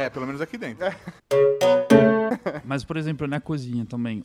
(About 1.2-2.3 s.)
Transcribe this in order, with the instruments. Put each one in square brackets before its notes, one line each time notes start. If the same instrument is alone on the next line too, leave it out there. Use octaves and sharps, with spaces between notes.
[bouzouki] C#3
F#3 B3
[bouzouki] C#3 [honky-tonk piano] A3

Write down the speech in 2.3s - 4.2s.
Mas, por exemplo, na cozinha também.